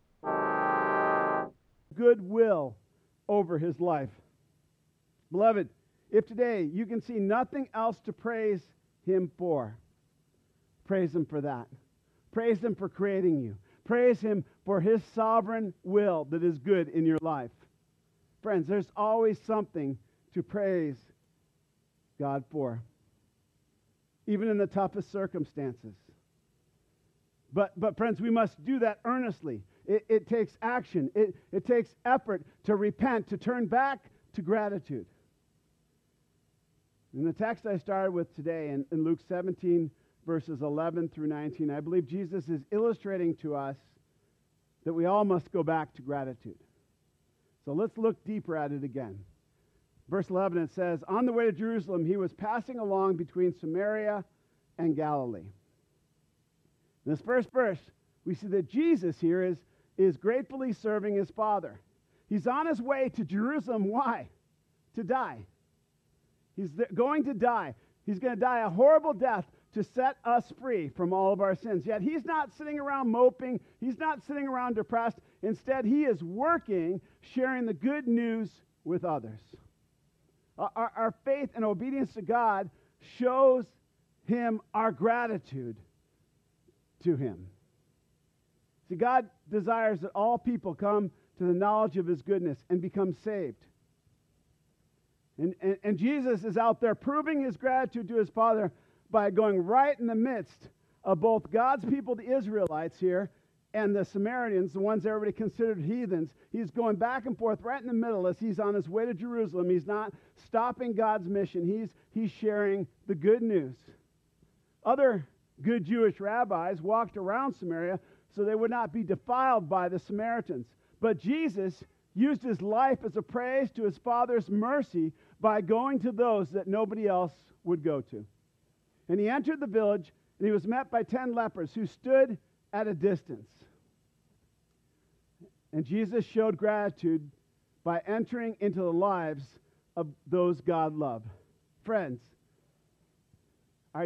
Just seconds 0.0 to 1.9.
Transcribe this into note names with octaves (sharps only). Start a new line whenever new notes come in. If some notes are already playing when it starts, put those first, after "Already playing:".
C3 D#3 F#3 G#3 G4 A4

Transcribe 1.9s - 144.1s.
goodwill over his life. Beloved, if today you can see nothing else to praise him for, praise him for that. Praise him for creating you. Praise him for his sovereign will that is good in your life. Friends, there's always something to praise God for, even in the toughest circumstances. But, but friends, we must do that earnestly. It, it takes action, it, it takes effort to repent, to turn back to gratitude. In the text I started with today, in, in Luke 17, verses 11 through 19, I believe Jesus is illustrating to us that we all must go back to gratitude. So let's look deeper at it again. Verse 11, it says, On the way to Jerusalem, he was passing along between Samaria and Galilee. In this first verse, we see that Jesus here is, is gratefully serving his Father. He's on his way to Jerusalem. Why? To die. He's going to die. He's going to die a horrible death to set us free from all of our sins. Yet he's not sitting around moping. He's not sitting around depressed. Instead, he is working, sharing the good news with others. Our, our faith and obedience to God shows him our gratitude to him. See, God desires that all people come to the knowledge of his goodness and become saved. And, and, and, Jesus is out there proving his gratitude to his Father by going right in the midst of both God's people, the Israelites here, and the Samaritans, the ones everybody considered heathens. He's going back and forth right in the middle as he's on his way to Jerusalem. He's not stopping God's mission, he's, he's sharing the good news. Other good Jewish rabbis walked around Samaria so they would not be defiled by the Samaritans. But Jesus used his life as a praise to his Father's mercy by going to those that nobody else would go to. And he entered the village, and he was met by ten lepers who stood at a distance. And Jesus showed gratitude by entering into the lives of those God loved. Friends, are